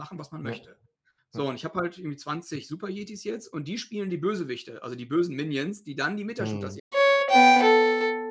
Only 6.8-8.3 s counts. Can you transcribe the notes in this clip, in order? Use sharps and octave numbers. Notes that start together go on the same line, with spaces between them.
C#5
B3 G5
A4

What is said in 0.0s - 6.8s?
machen, was man ja. möchte. So, und ich habe halt irgendwie 20 Super Yetis jetzt und die spielen die Bösewichte, also die bösen Minions, die dann die Metashooters mhm.